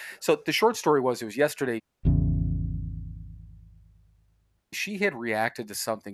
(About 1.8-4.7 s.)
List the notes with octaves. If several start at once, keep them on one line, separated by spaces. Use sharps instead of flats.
G#1 E2 C#3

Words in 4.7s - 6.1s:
She had reacted to something.